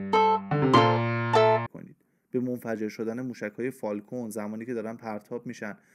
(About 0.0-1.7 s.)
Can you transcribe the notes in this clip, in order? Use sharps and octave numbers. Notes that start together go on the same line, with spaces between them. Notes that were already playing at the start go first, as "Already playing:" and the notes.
Already playing: G2
A4 C5 E5
D3
C3
A#2 A4 C5 F5 C6
A4 E5 A5